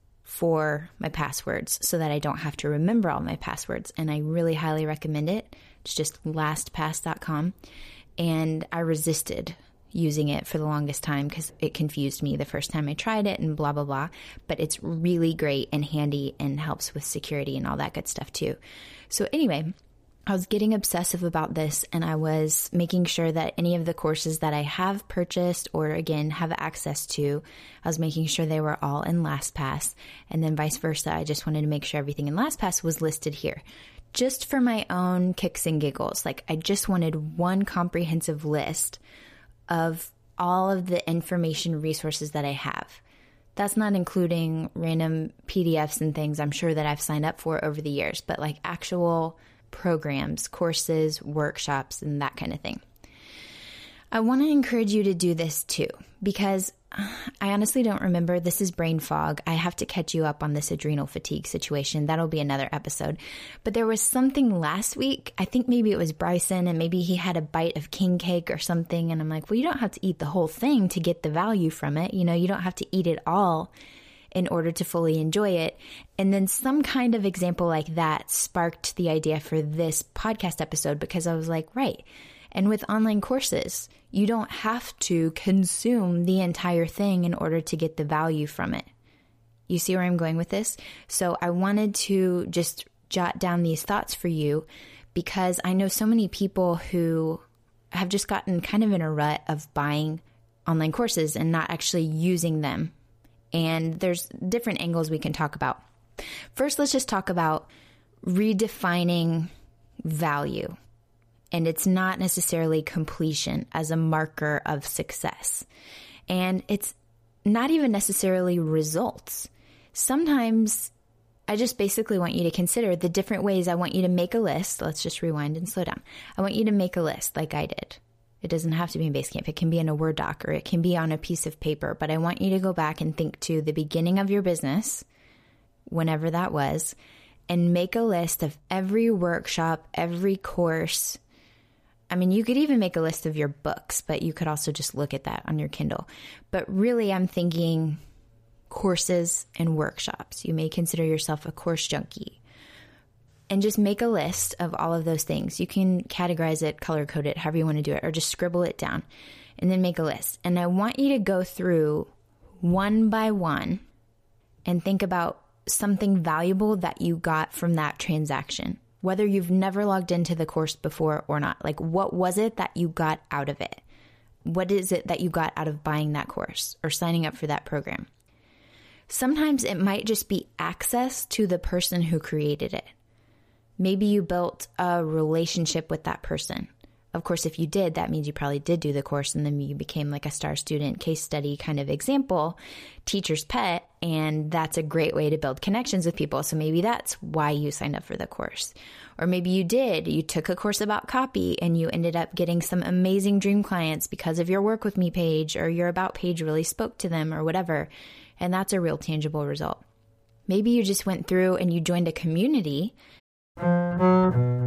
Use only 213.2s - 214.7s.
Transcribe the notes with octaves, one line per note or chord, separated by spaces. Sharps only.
F3
F#3
B2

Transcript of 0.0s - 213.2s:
for my passwords so that I don't have to remember all my passwords. And I really highly recommend it. It's just lastpass.com and I resisted using it for the longest time because it confused me the first time I tried it and blah, blah, blah. But it's really great and handy and helps with security and all that good stuff too. So anyway, I was getting obsessive about this and I was making sure that any of the courses that I have purchased or again have access to, I was making sure they were all in LastPass and then vice versa. I just wanted to make sure everything in LastPass was listed here just for my own kicks and giggles. Like I just wanted one comprehensive list of all of the information resources that I have. That's not including random PDFs and things I'm sure that I've signed up for over the years, but like actual programs, courses, workshops, and that kind of thing. I want to encourage you to do this too, because I honestly don't remember. This is brain fog. I have to catch you up on this adrenal fatigue situation. That'll be another episode. But there was something last week. I think maybe it was Bryson and maybe he had a bite of king cake or something. And I'm like, well, you don't have to eat the whole thing to get the value from it. You know, you don't have to eat it all in order to fully enjoy it. And then some kind of example like that sparked the idea for this podcast episode because I was like, right and with online courses, you don't have to consume the entire thing in order to get the value from it. You see where I'm going with this? So I wanted to just jot down these thoughts for you because I know so many people who have just gotten kind of in a rut of buying online courses and not actually using them. And there's different angles we can talk about. First, let's just talk about redefining value and it's not necessarily completion as a marker of success. And it's not even necessarily results. Sometimes I just basically want you to consider the different ways I want you to make a list. Let's just rewind and slow down. I want you to make a list like I did. It doesn't have to be in Basecamp. It can be in a Word doc or it can be on a piece of paper, but I want you to go back and think to the beginning of your business, whenever that was, and make a list of every workshop, every course, I mean, you could even make a list of your books, but you could also just look at that on your Kindle. But really, I'm thinking courses and workshops. You may consider yourself a course junkie. And just make a list of all of those things. You can categorize it, color code it, however you want to do it, or just scribble it down and then make a list. And I want you to go through one by one and think about something valuable that you got from that transaction whether you've never logged into the course before or not. Like, what was it that you got out of it? What is it that you got out of buying that course or signing up for that program? Sometimes it might just be access to the person who created it. Maybe you built a relationship with that person. Of course, if you did, that means you probably did do the course and then you became like a star student case study kind of example, teacher's pet. And that's a great way to build connections with people. So maybe that's why you signed up for the course. Or maybe you did, you took a course about copy and you ended up getting some amazing dream clients because of your work with me page or your about page really spoke to them or whatever. And that's a real tangible result. Maybe you just went through and you joined a community